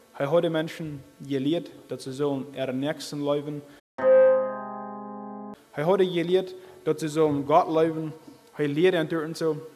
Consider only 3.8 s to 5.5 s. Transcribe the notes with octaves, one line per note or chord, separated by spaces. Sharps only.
C3 G#3